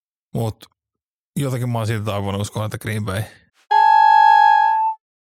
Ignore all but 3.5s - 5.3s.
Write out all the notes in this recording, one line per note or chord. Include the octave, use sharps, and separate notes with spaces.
G#5 A5